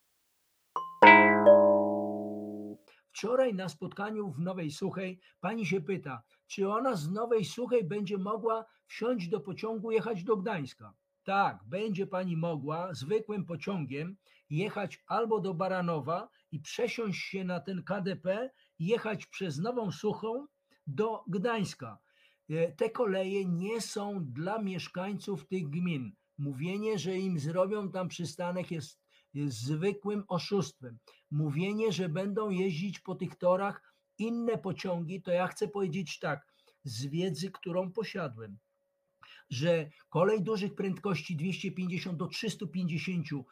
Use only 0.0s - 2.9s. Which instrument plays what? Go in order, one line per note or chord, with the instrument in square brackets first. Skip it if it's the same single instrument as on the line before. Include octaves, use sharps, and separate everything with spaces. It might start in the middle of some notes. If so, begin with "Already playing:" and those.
[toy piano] C6
[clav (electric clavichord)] G#2 E4 [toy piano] C5 A#5
[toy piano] D5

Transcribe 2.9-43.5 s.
Wczoraj na spotkaniu w Nowej Suchej pani się pyta, czy ona z Nowej Suchej będzie mogła wsiąść do pociągu, jechać do Gdańska. Tak, będzie pani mogła zwykłym pociągiem jechać albo do Baranowa i przesiąść się na ten KDP, jechać przez Nową Suchą do Gdańska. E, te koleje nie są dla mieszkańców tych gmin. Mówienie, że im zrobią tam przystanek jest jest zwykłym oszustwem. Mówienie, że będą jeździć po tych torach inne pociągi, to ja chcę powiedzieć tak, z wiedzy, którą posiadłem, że kolej dużych prędkości 250 do 350,